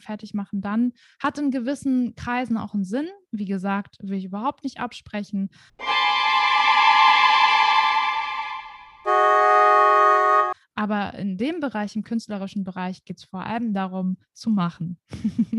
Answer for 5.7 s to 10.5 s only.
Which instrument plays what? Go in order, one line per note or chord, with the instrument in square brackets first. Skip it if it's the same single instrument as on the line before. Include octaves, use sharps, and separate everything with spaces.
[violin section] G#5 A5 B5 C6 D6
[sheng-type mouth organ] F#4 G#4 D#5